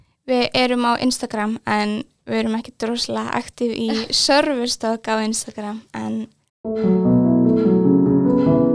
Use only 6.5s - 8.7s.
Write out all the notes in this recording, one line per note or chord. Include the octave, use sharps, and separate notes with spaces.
A3
F#3
B2
E4
A3
F#3
C#3
C#3
B3
E3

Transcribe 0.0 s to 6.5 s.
við erum á Instagram en við erum ekki droslega aktív í servicestock á Instagram en